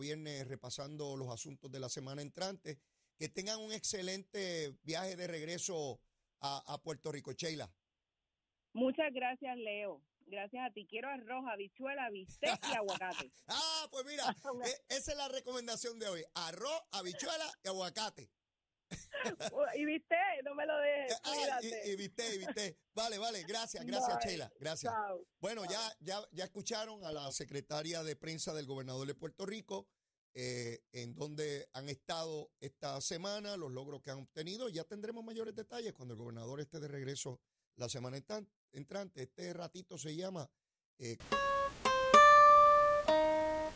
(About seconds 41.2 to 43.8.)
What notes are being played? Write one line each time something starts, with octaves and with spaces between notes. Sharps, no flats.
C#5
C5
D5
D#4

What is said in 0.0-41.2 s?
viernes repasando los asuntos de la semana entrante. Que tengan un excelente viaje de regreso a, Puerto Rico. Sheila. Muchas gracias, Leo. Gracias a ti. Quiero arroz, habichuela, bistec y aguacate. ah, pues mira, e, esa es la recomendación de hoy. Arroz, habichuela y aguacate. Y viste, no me lo dejes. Ah, y, y, viste, y viste. Vale, vale, gracias, gracias, Chela, gracias. Bueno, ya, ya, ya escucharon a la secretaria de prensa del gobernador de Puerto Rico, eh, en donde han estado esta semana, los logros que han obtenido. Ya tendremos mayores detalles cuando el gobernador esté de regreso la semana entrante. Este ratito se llama eh,